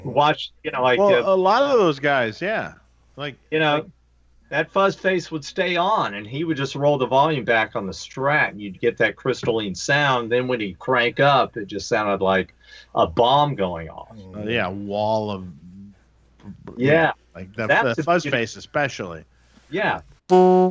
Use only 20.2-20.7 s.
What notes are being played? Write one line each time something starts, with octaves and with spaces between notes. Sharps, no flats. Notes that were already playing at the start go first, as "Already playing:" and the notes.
F#3